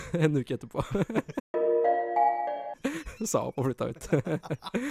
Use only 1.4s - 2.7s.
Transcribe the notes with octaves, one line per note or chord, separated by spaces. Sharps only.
F4 A#4 D#5
D5 F5
F5 G#5
D5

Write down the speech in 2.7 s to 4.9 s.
Sa opp og flytta ut.